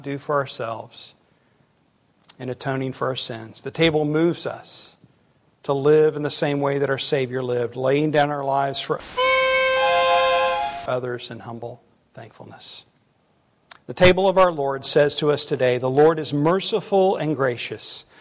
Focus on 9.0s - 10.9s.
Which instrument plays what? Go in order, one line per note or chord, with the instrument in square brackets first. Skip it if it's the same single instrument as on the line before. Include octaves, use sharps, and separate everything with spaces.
[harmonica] C5 [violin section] C#7
[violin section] F5 G#5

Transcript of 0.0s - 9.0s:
do for ourselves in atoning for our sins. The table moves us to live in the same way that our Savior lived, laying down our lives for